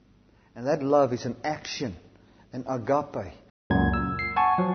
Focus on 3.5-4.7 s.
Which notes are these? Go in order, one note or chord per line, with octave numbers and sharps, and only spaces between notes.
C#2 F#2 A#2 G#6
E6
C7
F#5 G#5 A5 C#6
F3 F#3